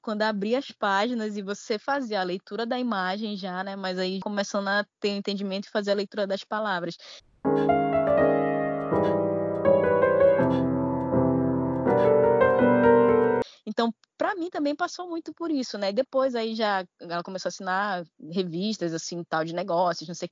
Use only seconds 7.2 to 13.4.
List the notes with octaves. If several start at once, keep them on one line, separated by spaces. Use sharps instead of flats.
D#3 G#3 C#4
F5
E5
D5
D#3 G#3 C#4 D#5
G#2 E3 G3
G#2 E3 G3 C#5
B4
C5
C#5
F2 C3 E3
F2 C3 E3
B2 G3 B3 D4 A#4
A4
A#4
C5
B2 G3 B3 D4 B4
A#4
A4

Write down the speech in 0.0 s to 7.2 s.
Quando abria as páginas e você fazia a leitura da imagem já, né? Mas aí começando a ter o entendimento e fazer a leitura das palavras.